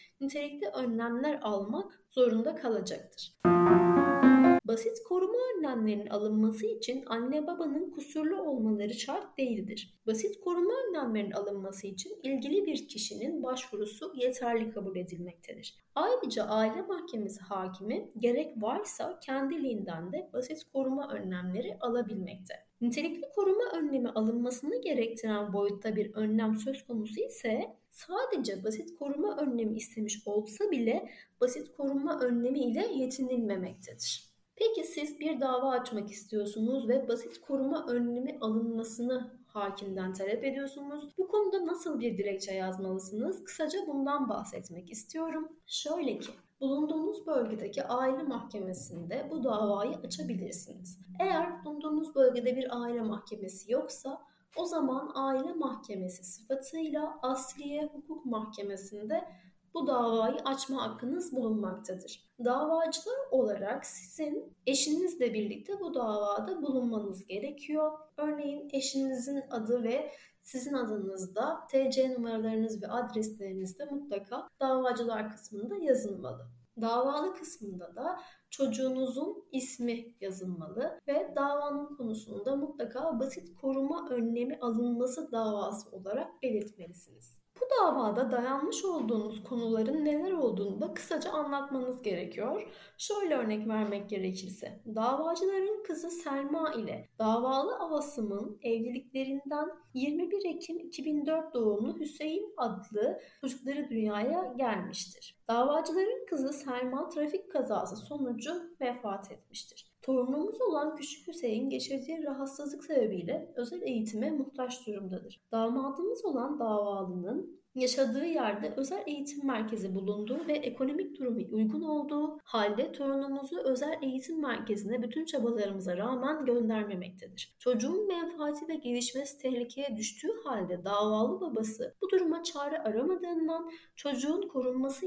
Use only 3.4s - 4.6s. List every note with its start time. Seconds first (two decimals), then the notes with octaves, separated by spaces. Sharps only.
3.45 F3
3.66 F#3
3.70 F3
3.96 C#4
4.23 C4
4.44 F4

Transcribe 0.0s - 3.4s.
nitelikli önlemler almak zorunda kalacaktır.